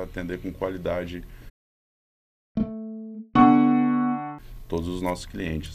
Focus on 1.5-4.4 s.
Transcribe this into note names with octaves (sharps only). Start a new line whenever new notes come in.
A3
D3 B3 F#5 C#6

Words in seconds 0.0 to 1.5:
atender com qualidade